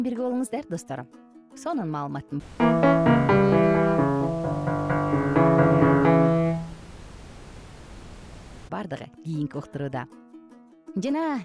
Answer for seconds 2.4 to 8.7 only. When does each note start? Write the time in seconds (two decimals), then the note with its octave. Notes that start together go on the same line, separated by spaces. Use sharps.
2.60 E3 A#3
2.83 E3 C#4
3.06 C#2 A#3
3.29 C#2 G3
3.52 E3
3.75 E3
3.98 C#3
4.21 E3
4.44 G1
4.67 G1
4.90 G1
5.13 C#3
5.36 C#3 E3
5.58 G1
5.81 C#3
6.05 E3